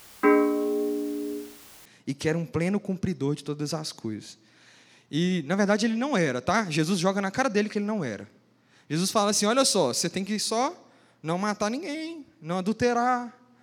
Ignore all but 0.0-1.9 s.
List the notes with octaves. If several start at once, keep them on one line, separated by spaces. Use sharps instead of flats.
A#3 D4 G#4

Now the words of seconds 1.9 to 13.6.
e que era um pleno cumpridor de todas as coisas. E, na verdade, ele não era, tá? Jesus joga na cara dele que ele não era. Jesus fala assim: olha só, você tem que só não matar ninguém, não adulterar,